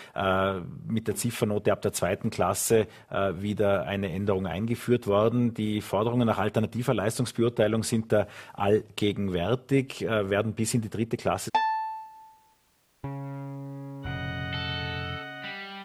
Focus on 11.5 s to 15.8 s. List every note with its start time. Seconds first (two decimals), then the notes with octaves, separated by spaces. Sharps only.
11.55 A5
13.04 C#3
14.04 F1 A#2 D#5 F#5
14.54 A4
15.44 G3